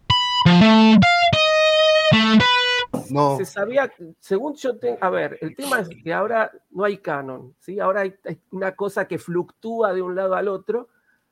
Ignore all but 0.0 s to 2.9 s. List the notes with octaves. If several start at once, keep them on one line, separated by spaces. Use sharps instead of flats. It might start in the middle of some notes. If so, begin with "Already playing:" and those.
B5
F3
A3
F5
D#5
A3
B4